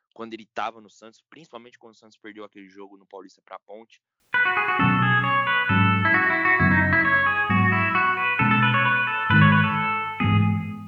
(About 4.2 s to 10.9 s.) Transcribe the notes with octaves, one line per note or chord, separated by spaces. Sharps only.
B4
F#4
G#4
F#4
B2 F#3 C#4 A4
G#4
C#5
B4
G#2 F#3 C#4 A4
E4
F#4
E4
F#4
F#2 C#3 F#3 B3 E4
D#4
E4
C#5
G#4
G#2 F#3 B3 F#4
E4
F#4
B4
B2 G#3 C#4 A4
A4
B4
C#5
B4
A4
G#2 D#3 G#3 B4
C#5
B4
A4
G#2 E3 G#3 B3 G#4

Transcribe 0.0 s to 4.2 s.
quando ele estava no Santos, principalmente quando o Santos perdeu aquele jogo no Paulista para Ponte.